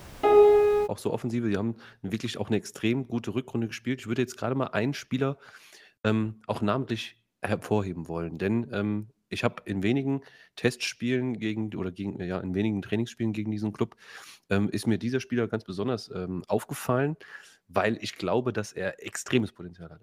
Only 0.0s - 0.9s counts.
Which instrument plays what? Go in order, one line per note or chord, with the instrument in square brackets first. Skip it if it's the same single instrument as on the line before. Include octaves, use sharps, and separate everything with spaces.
[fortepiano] G#4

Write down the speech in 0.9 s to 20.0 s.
auch so Offensive, die haben wirklich auch eine extrem gute Rückrunde gespielt. Ich würde jetzt gerade mal einen Spieler ähm, auch namentlich hervorheben wollen. Denn ähm, ich habe in wenigen Testspielen gegen oder gegen, ja, in wenigen Trainingsspielen gegen diesen Club ähm, ist mir dieser Spieler ganz besonders ähm, aufgefallen, weil ich glaube, dass er extremes Potenzial hat.